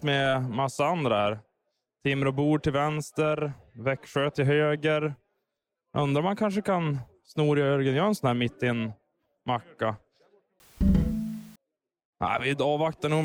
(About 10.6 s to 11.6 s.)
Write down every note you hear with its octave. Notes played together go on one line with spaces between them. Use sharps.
G3
F3
E3
A3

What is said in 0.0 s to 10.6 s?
med massa andra här. Timråbor till vänster, Växjö till höger. Undrar om man kanske kan Snorre Jörgen sån här mitt i en macka.